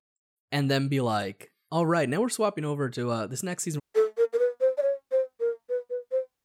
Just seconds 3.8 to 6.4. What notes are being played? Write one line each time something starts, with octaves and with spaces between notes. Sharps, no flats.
A4
A#4
A#4
B4
C5
D5
C#5
C5
A#4
B4
B4
C5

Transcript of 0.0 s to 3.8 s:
and then be like, all right, now we're swapping over to uh this next season